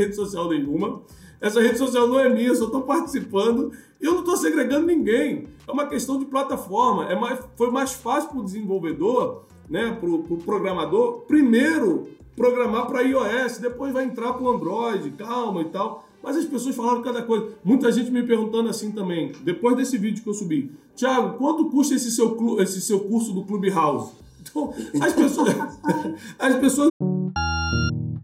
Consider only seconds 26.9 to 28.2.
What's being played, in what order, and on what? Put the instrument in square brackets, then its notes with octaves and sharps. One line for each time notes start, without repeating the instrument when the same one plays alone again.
[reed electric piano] D3 F#3
[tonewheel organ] E2 F6 [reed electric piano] G#5
[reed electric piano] F#2 A#2 D#3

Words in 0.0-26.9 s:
rede social nenhuma. Essa rede social não é minha, eu só estou participando e eu não estou segregando ninguém. É uma questão de plataforma. É mais, foi mais fácil para o desenvolvedor, né, para o pro programador, primeiro programar para iOS, depois vai entrar para o Android, calma e tal. Mas as pessoas falaram cada coisa. Muita gente me perguntando assim também, depois desse vídeo que eu subi. Tiago, quanto custa esse seu, esse seu curso do Clubhouse? Então, as pessoas, as pessoas